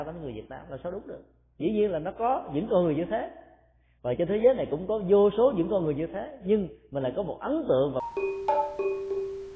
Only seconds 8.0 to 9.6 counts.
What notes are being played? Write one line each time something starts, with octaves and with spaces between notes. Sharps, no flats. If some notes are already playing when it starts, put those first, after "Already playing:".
Already playing: A#5
G4
D5 A5
G4
G4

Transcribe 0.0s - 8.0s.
tánh người việt nam, là sao đúng được. Dĩ nhiên là nó có những con người như thế. Và trên thế giới này cũng có vô số những con người như thế, nhưng mình lại có một ấn tượng và